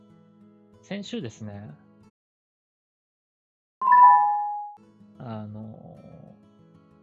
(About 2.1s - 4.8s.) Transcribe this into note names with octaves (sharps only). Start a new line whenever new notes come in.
C6
B5
A6
B5
G#5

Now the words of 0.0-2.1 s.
先週ですね、